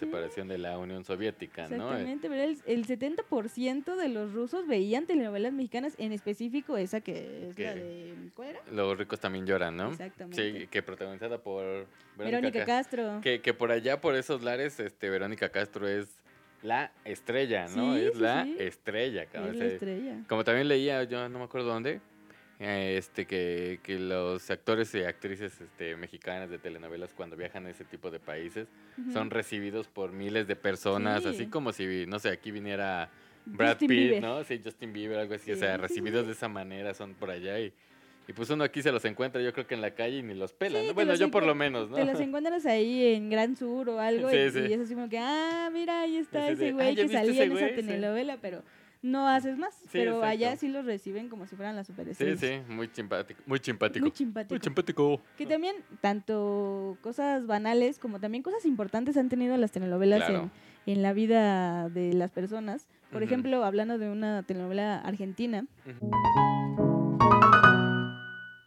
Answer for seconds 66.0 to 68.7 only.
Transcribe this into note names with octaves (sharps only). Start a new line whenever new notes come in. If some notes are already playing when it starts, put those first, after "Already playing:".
Already playing: A#2 G#3
B5
A#5
C#3 G#3 G#5 B5
C#3 E3 G#3
A#2 G#3 A#5 C#6
B5 D#6
C#6 E6
D#6 F#6
B2 F#3 D#6 F#6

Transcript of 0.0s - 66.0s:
separación de la Unión Soviética, ¿no? Exactamente, pero el, el 70% de los rusos veían telenovelas mexicanas, en específico esa que es la de... ¿Cuál era? Los ricos también lloran, ¿no? Exactamente. Sí, que protagonizada por Verónica Ca- Castro. Que, que por allá, por esos lares, este, Verónica Castro es la estrella, ¿no? Sí, es sí, la sí. estrella, cabrón. Es la estrella. Como también leía, yo no me acuerdo dónde, eh, este, que, que los actores y actrices este, mexicanas de telenovelas cuando viajan a ese tipo de países son recibidos por miles de personas, Sí. así como si, no sé, aquí viniera Brad Justin Pitt, Bieber. ¿no? Sí, Justin Bieber, algo así. O sea, recibidos sí. de esa manera son por allá y, y pues uno aquí se los encuentra, yo creo que en la calle y ni los pelan, Sí, Bueno, los yo por lo menos, ¿no? Te los encuentras ahí en Gran Sur o algo Sí, y, sí. y es así como que, ah, mira, ahí está ese "Ah, güey ¿ya que salía en esa güey?" Sí. telenovela, pero no haces más. Sí, pero exacto. allá sí los reciben como si fueran las Sí, superestrellas. sí, muy simpático. Muy simpático. Muy simpático. Muy simpático. Que también tanto cosas banales como también cosas importantes han tenido las telenovelas Claro. en, en la vida de las personas. Por ejemplo, hablando de una telenovela argentina